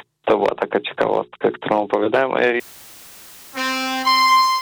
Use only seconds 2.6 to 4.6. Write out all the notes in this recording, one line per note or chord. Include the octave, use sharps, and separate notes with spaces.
C4
C6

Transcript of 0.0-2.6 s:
to była taka ciekawostka, którą opowiadałem.